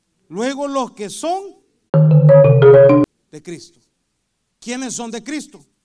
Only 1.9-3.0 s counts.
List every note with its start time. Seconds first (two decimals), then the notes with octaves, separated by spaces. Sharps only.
1.94 D#3
2.11 D3
2.29 C#5
2.44 C3
2.62 G#4
2.74 C#5
2.89 D4